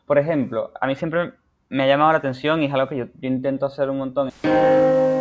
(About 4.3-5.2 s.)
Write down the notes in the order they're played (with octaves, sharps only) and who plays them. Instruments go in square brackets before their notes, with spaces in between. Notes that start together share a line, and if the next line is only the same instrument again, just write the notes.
[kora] D#3 C4